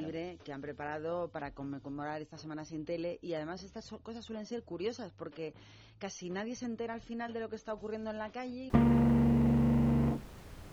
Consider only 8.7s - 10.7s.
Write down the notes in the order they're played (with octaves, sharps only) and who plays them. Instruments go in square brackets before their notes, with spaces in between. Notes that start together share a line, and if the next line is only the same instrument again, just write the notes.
[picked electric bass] C#2 A#3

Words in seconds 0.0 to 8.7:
libre que han preparado para conmemorar esta semana sin tele y además estas cosas suelen ser curiosas porque casi nadie se entera al final de lo que está ocurriendo en la calle y